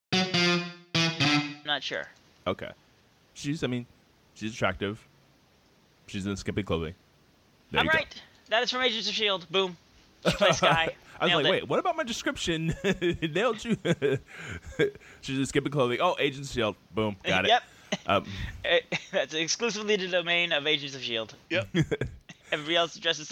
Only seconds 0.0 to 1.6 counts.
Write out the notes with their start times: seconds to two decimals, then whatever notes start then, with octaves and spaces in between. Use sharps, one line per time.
0.13 F#3
0.34 F3
0.95 E3
1.21 C#3
1.25 D3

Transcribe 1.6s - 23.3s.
not sure. Okay, she's I mean, she's attractive. She's in skimpy clothing. There I'm you go. right. That is from Agents of S.H.I.E.L.D. Boom. She plays Skye. I was Nailed like, it. wait, what about my description? Nailed you. She's in skimpy clothing. Oh, Agents of Shield. Boom, got it. Yep. Um, Eh, That's exclusively the domain of Agents of S.H.I.E.L.D. Yep. Everybody else dresses